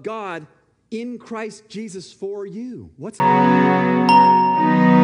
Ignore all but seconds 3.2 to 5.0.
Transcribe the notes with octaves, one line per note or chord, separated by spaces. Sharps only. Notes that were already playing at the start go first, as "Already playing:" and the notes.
Already playing: C#3 F#3 B3 F#4 A#5
A#5
D#3 F#3 B3 D#4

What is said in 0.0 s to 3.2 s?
God in Christ Jesus for you. What's